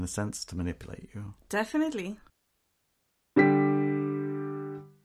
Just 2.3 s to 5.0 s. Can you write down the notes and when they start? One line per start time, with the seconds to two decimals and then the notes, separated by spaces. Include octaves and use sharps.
3.36 D3 G3 G4 B6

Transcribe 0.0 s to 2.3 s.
a sense to manipulate you. Definitely